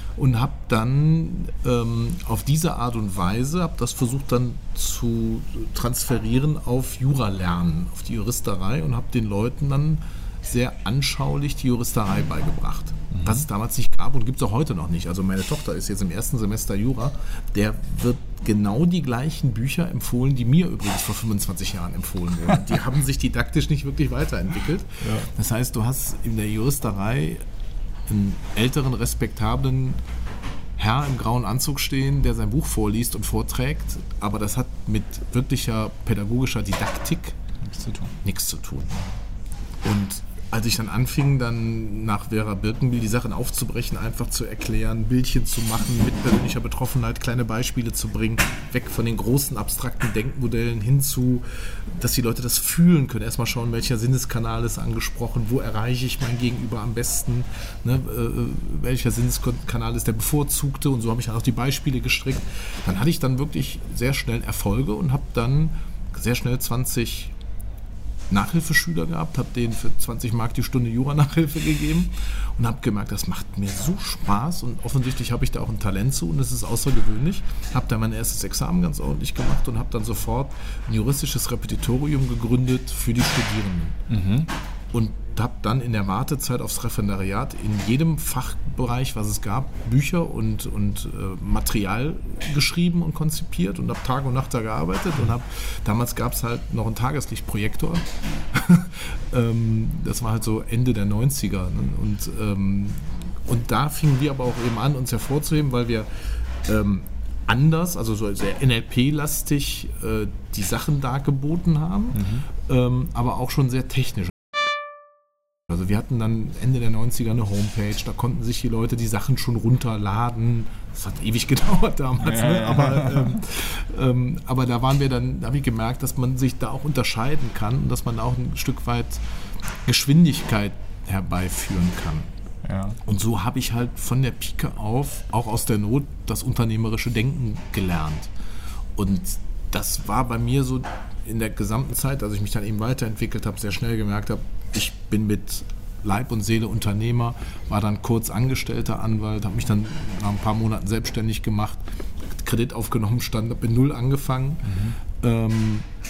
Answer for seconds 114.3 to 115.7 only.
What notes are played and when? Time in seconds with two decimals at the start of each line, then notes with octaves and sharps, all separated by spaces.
114.54 D5